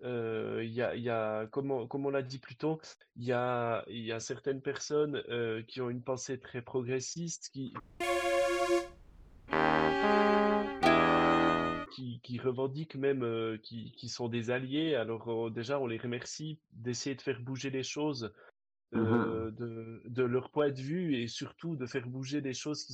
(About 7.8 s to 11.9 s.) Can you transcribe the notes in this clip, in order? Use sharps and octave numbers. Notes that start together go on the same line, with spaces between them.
F4 C#5
D#2 C#4 G4
G#3
E2 D4 E4 G4 D#5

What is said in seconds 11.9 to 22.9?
qui, qui revendiquent même, qui, qui sont des alliés. Alors déjà, on les remercie d'essayer de faire bouger les choses Euh, de, de leur point de vue et surtout de faire bouger des choses qui